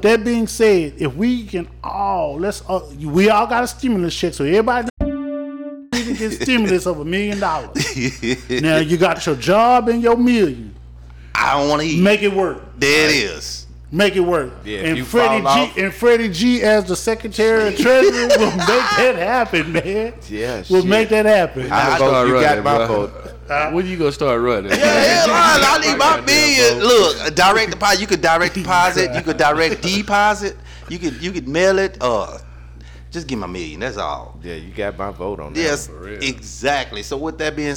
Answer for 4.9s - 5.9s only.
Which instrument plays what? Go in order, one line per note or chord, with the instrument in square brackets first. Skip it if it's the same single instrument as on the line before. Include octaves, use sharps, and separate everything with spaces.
[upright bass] C#4 [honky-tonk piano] D4